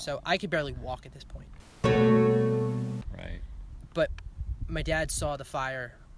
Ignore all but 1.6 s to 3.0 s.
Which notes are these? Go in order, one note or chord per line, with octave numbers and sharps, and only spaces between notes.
B2 G3 A3 A#3 F#4 C#5